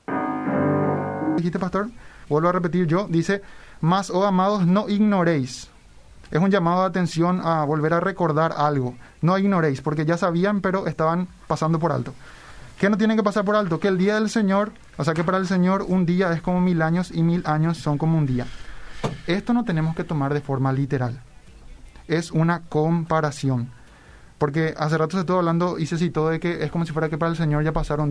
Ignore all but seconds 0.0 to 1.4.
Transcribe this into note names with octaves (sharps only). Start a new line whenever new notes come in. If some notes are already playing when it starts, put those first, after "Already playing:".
G#1
G2 D3 G3 C4
G1
D#3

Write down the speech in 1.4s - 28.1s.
dijiste, pastor, vuelvo a repetir yo, dice, mas, oh amados, no ignoréis. Es un llamado de atención a volver a recordar algo. No ignoréis, porque ya sabían, pero estaban pasando por alto. ¿Qué no tienen que pasar por alto? Que el día del Señor, o sea que para el Señor un día es como mil años y mil años son como un día. Esto no tenemos que tomar de forma literal. Es una comparación. Porque hace rato se estuvo hablando y se citó de que es como si fuera que para el Señor ya pasaron